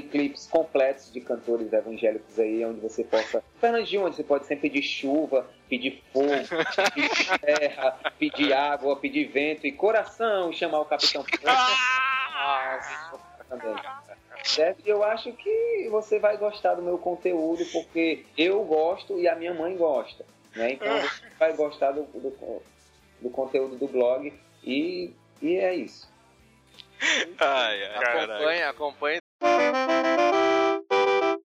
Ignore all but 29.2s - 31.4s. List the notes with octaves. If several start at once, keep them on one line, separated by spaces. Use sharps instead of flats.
D4 F4
B3 D4
C4
C4 E4
C4 E4
D4 F4
E4 G4
G4 B4
G4 B4
E4 G4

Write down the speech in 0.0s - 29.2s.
clipes completos de cantores evangélicos aí, onde você possa. Fernandinho, onde você pode sempre pedir chuva, pedir fogo, pedir terra, pedir água, pedir vento e coração, chamar o capitão. Nossa, também. E eu acho que você vai gostar do meu conteúdo, porque eu gosto e a minha mãe gosta. Né? Então você vai gostar do, do, do conteúdo do blog e, e é isso. Ai. Acompanhe, acompanhe